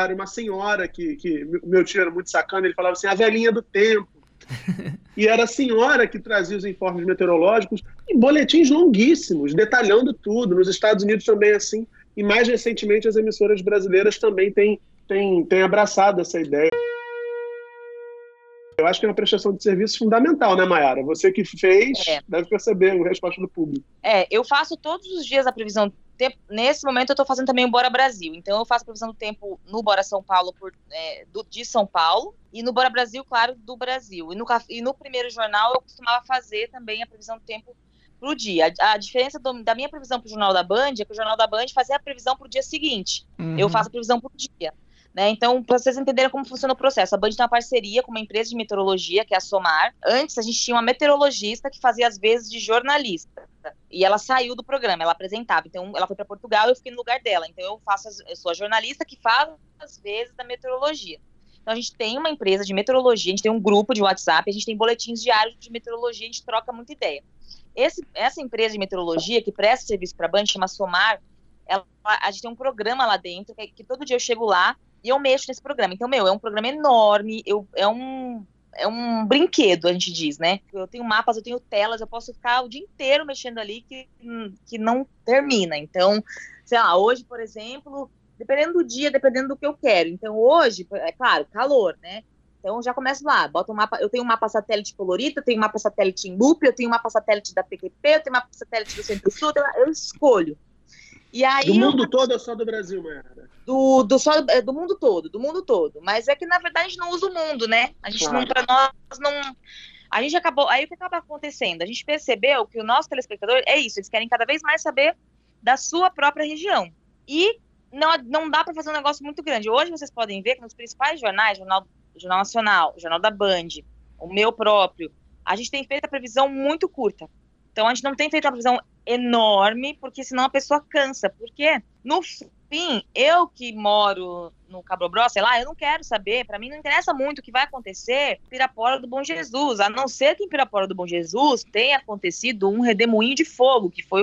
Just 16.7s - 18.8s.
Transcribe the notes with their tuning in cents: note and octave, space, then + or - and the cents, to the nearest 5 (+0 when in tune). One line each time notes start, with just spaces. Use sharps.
A#4 +35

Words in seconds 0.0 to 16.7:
Era uma senhora que, que meu tio era muito sacana, ele falava assim, a velhinha do tempo. e era a senhora que trazia os informes meteorológicos em boletins longuíssimos, detalhando tudo. Nos Estados Unidos também é assim. E mais recentemente as emissoras brasileiras também têm, têm, têm abraçado essa ideia.